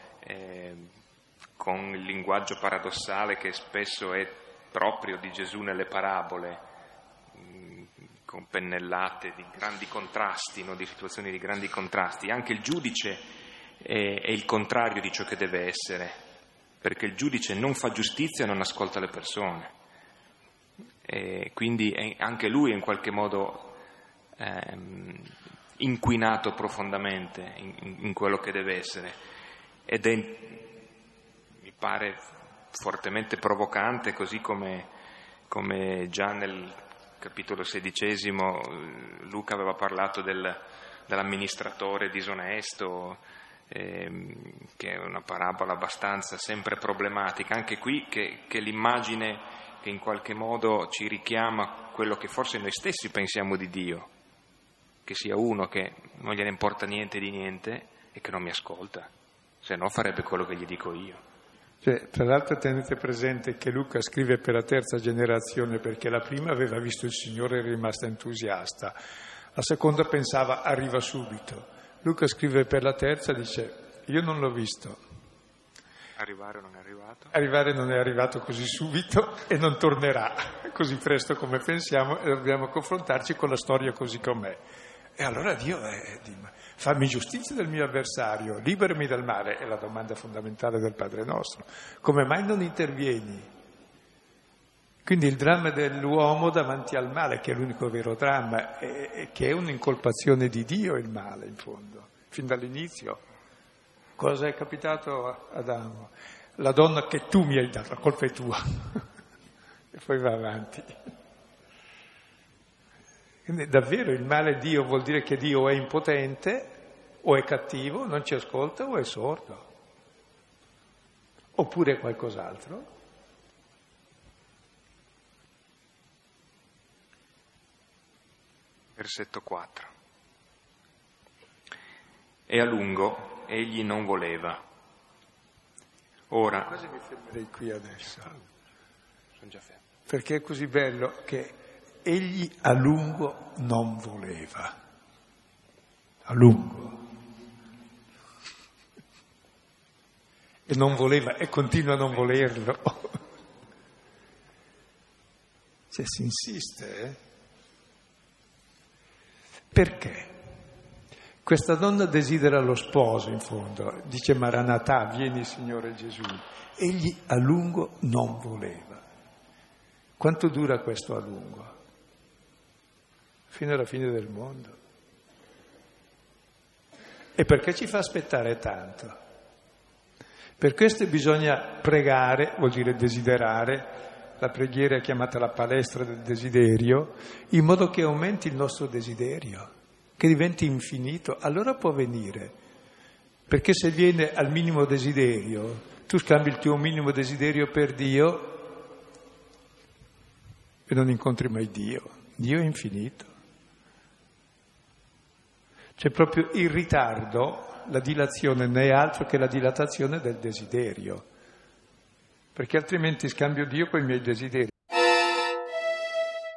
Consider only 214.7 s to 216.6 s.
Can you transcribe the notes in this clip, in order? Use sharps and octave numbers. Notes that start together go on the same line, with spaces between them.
F4 B4 A5 A#5 E6 D7
E5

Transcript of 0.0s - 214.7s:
eh, con il linguaggio paradossale che spesso è proprio di Gesù nelle parabole, mh, con pennellate di grandi contrasti, no, di situazioni di grandi contrasti, anche il giudice è, è il contrario di ciò che deve essere, perché il giudice non fa giustizia e non ascolta le persone e quindi anche lui è in qualche modo ehm, inquinato profondamente in, in, quello che deve essere. Ed è, mi appare fortemente provocante, così come, come già nel capitolo sedicesimo Luca aveva parlato del, dell'amministratore disonesto, ehm, che è una parabola abbastanza sempre problematica, anche qui che, che l'immagine che in qualche modo ci richiama quello che forse noi stessi pensiamo di Dio, che sia uno che non gliene importa niente di niente e che non mi ascolta, se no farebbe quello che gli dico io. Cioè, tra l'altro tenete presente che Luca scrive per la terza generazione perché la prima aveva visto il Signore e è rimasta entusiasta, la seconda pensava arriva subito. Luca scrive per la terza e dice io non l'ho visto. Arrivare non è arrivato. Arrivare non è arrivato così subito e non tornerà così presto come pensiamo e dobbiamo confrontarci con la storia così com'è. E allora Dio è, fammi giustizia del mio avversario, liberami dal male, è la domanda fondamentale del Padre nostro. Come mai non intervieni? Quindi il dramma dell'uomo davanti al male, che è l'unico vero dramma, è che è un'incolpazione di Dio il male, in fondo, fin dall'inizio. Cosa è capitato ad Adamo? La donna che tu mi hai dato, la colpa è tua. e poi va avanti. Quindi davvero il male Dio vuol dire che Dio è impotente o è cattivo, non ci ascolta o è sordo. Oppure qualcos'altro. Versetto 4. E a lungo egli non voleva. Ora. Quasi mi fermerei qui adesso. Sono già fermo. Perché è così bello che egli a lungo non voleva. A lungo. E non voleva e continua a non volerlo. Cioè si insiste, eh? Perché? Questa donna desidera lo sposo in fondo, dice Maranatà, vieni Signore Gesù. Egli a lungo non voleva. Quanto dura questo a lungo? fino alla fine del mondo. E perché ci fa aspettare tanto? Per questo bisogna pregare, vuol dire desiderare, la preghiera è chiamata la palestra del desiderio, in modo che aumenti il nostro desiderio, che diventi infinito, allora può venire. Perché se viene al minimo desiderio, tu scambi il tuo minimo desiderio per Dio e non incontri mai Dio. Dio è infinito. C'è proprio il ritardo, la dilazione non è altro che la dilatazione del desiderio. Perché altrimenti scambio Dio con i miei desideri.